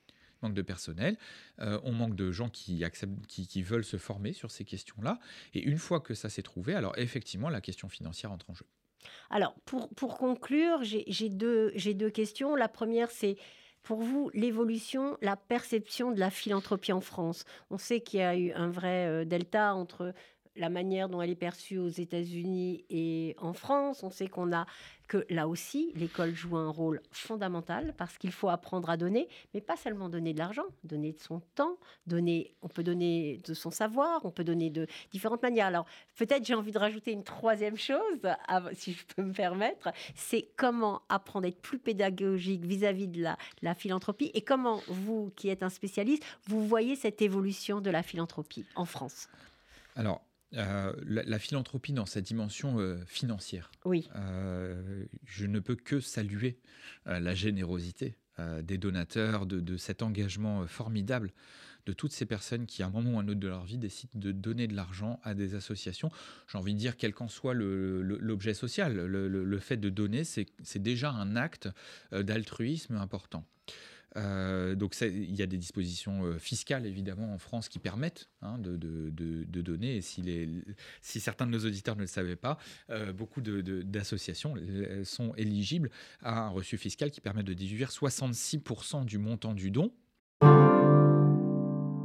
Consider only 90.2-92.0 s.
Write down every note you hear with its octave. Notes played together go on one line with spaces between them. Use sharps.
D3 G3 C4 F4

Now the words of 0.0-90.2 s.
manque de personnel, on manque de gens qui, acceptent, qui, qui, veulent se former sur ces questions-là. Et une fois que ça s'est trouvé, alors effectivement, la question financière entre en jeu. Alors, pour, conclure, j'ai deux, deux questions. La première, c'est pour vous, l'évolution, la perception de la philanthropie en France. On sait qu'il y a eu un vrai euh, delta entre la manière dont elle est perçue aux États-Unis et en France. On sait qu'on a que là aussi, l'école joue un rôle fondamental parce qu'il faut apprendre à donner, mais pas seulement donner de l'argent, donner de son temps, donner, on peut donner de son savoir, on peut donner de différentes manières. Alors peut-être j'ai envie de rajouter une troisième chose, si je peux me permettre, c'est comment apprendre à être plus pédagogique vis-à-vis de la, la philanthropie et comment vous, qui êtes un spécialiste, vous voyez cette évolution de la philanthropie en France? Alors, euh, la, philanthropie dans sa dimension euh, financière. Oui. Euh, je ne peux que saluer la générosité des donateurs, de, cet engagement formidable de toutes ces personnes qui, à un moment ou à un autre de leur vie, décident de donner de l'argent à des associations. J'ai envie de dire, quel qu'en soit l'objet social, le, fait de donner, c'est déjà un acte d'altruisme important. Euh, donc il y a des dispositions euh, fiscales évidemment en France qui permettent hein, de, donner. Si, certains de nos auditeurs ne le savaient pas, euh, beaucoup d'associations sont éligibles à un reçu fiscal qui permet de déduire 66% du montant du don